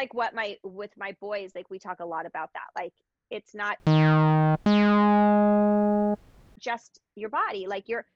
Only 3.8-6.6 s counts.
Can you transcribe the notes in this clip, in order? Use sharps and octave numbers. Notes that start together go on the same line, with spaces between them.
D#3
G#3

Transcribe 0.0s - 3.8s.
like what my with my boys like we talk a lot about that. Like it's not